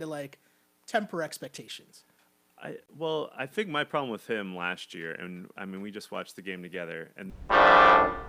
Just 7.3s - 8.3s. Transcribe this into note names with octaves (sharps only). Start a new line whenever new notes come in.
F#2 A2 F3 G3 D4 G#4